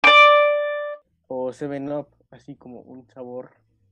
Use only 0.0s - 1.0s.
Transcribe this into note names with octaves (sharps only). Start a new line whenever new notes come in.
D5 D6